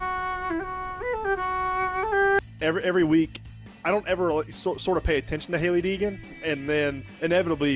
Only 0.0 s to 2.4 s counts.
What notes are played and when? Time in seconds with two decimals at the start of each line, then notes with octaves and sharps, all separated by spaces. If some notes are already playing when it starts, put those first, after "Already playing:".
Already playing: F#4
0.50 E4
0.59 G4
0.63 F#4
1.01 B4
1.13 A4
1.24 G4
1.36 F#4
2.03 A4
2.12 G4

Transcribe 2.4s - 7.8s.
every every week, I don't ever like, sort, sort of pay attention to Hailie Deegan, and then inevitably